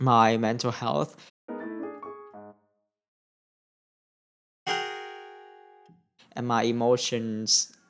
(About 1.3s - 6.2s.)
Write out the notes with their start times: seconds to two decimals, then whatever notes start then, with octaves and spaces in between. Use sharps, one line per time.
1.48 G#3 B3 D#4 A#4
1.60 A3 D#4 E4 A6
1.80 D4 G#4
2.03 G#4 C#6
2.34 G#2
4.67 F#4 G#4 A#4 F#5 G5 A#5